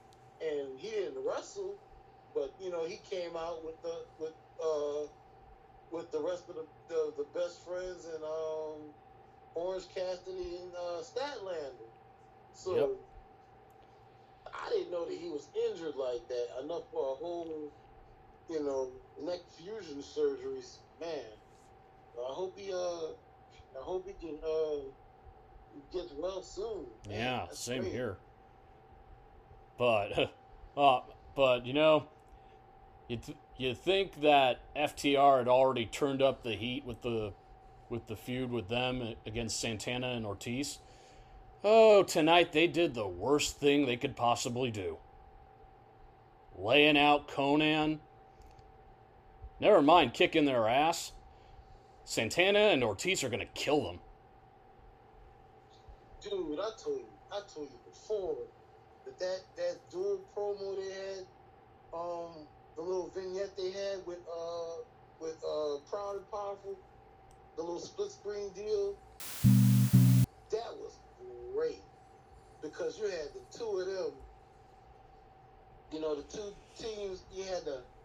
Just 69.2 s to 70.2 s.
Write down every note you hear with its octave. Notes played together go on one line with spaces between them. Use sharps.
B2 G3 B3
B2 F#3 C4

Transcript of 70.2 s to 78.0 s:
that was great because you had the two of them. You know, the two teams. You had the